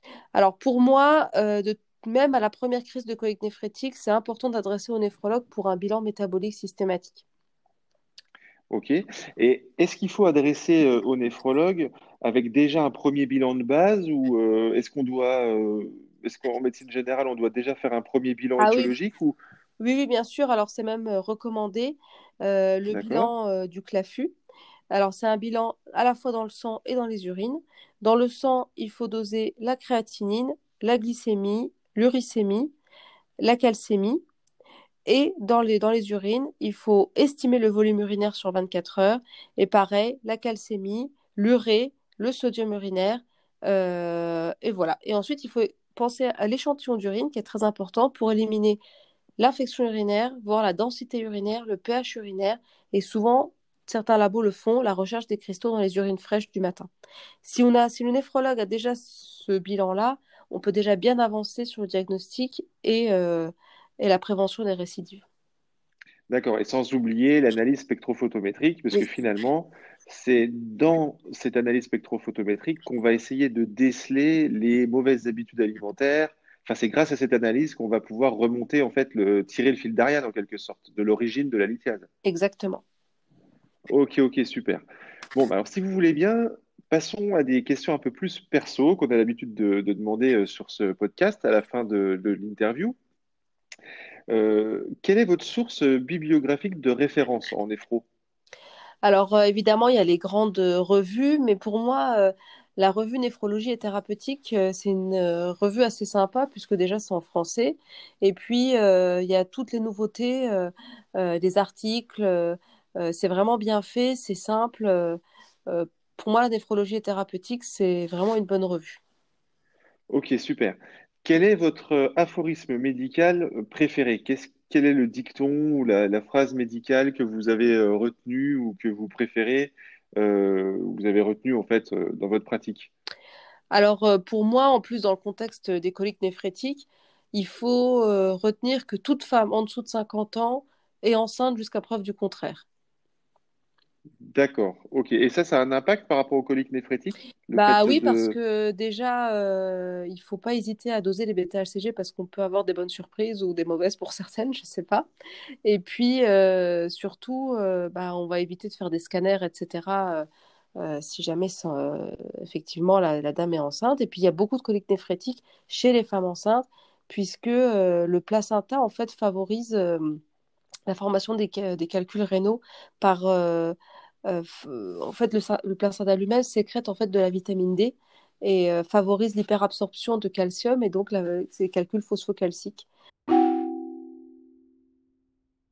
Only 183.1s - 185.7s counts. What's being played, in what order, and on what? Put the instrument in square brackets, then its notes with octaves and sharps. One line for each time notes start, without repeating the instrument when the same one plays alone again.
[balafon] C4 E4 F#4 F#5 G5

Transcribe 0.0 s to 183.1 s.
Alors, pour moi, euh, de, même à la première crise de colique néphrétique, c'est important d'adresser au néphrologue pour un bilan métabolique systématique. Ok. Et est-ce qu'il faut adresser euh, au néphrologue avec déjà un premier bilan de base ou euh, est-ce qu'on doit, euh, est-ce qu'en médecine générale, on doit déjà faire un premier bilan Ah oui, ou... oui, oui, bien sûr. Alors, c'est même recommandé le bilan du CLAFU. Alors, c'est un bilan à la fois dans le sang et dans les urines. Dans le sang, il faut doser la créatinine, la glycémie, l'uricémie, la calcémie. Et dans les, dans les urines, il faut estimer le volume urinaire sur 24 heures. Et pareil, la calcémie, l'urée, le sodium urinaire. euh, et voilà. Et ensuite, il faut penser à l'échantillon d'urine qui est très important pour éliminer l'infection urinaire, voir la densité urinaire, le pH urinaire. Et souvent, certains labos le font, la recherche des cristaux dans les urines fraîches du matin. Si, on a, si le néphrologue a déjà ce bilan-là, on peut déjà bien avancer sur le diagnostic et, euh, et la prévention des récidives. d'accord. Et sans oublier l'analyse spectrophotométrique, parce que finalement, c'est dans cette analyse spectrophotométrique qu'on va essayer de déceler les mauvaises habitudes alimentaires. Enfin, c'est grâce à cette analyse qu'on va pouvoir remonter, en fait, le, tirer le fil d'Ariane, en quelque sorte, de l'origine de la lithiase. exactement. Ok, ok, super. Bon, bah alors si vous voulez bien, passons à des questions un peu plus perso qu'on a l'habitude de, de demander euh, sur ce podcast à la fin de, de l'interview. Euh, quelle est votre source bibliographique de référence en néphro? Alors, euh, évidemment, il y a les grandes revues, mais pour moi, euh, la revue Néphrologie et Thérapeutique, c'est une revue assez sympa, puisque déjà, c'est en français. Et puis, il y a toutes les nouveautés, des articles. c'est vraiment bien fait, c'est simple. pour moi, la Néphrologie et Thérapeutique, c'est vraiment une bonne revue. Ok, super. Quel est votre euh, aphorisme médical euh, préféré? Quel est le dicton ou la, phrase médicale que vous avez euh, retenu ou que vous préférez, vous avez retenu en fait dans votre pratique? Alors, pour moi, en plus, dans le contexte des coliques néphrétiques, il faut retenir que toute femme en dessous de 50 ans est enceinte jusqu'à preuve du contraire. D'accord, ok. Et ça, ça a un impact par rapport aux coliques néphrétiques? Bah oui, parce que déjà, euh, il faut pas hésiter à doser les bêta-HCG parce qu'on peut avoir des bonnes surprises ou des mauvaises pour certaines, je sais pas. Et puis, euh, surtout, euh, bah, on va éviter de faire des scanners, etc. si jamais effectivement la, la dame est enceinte. Et puis, il y a beaucoup de coliques néphrétiques chez les femmes enceintes puisque le placenta, en fait, favorise la formation des, ca- des calculs rénaux par... euh, euh, en fait, le, le placenta lui-même sécrète en fait de la vitamine D et euh, favorise l'hyperabsorption de calcium et donc la- ces calculs phosphocalciques.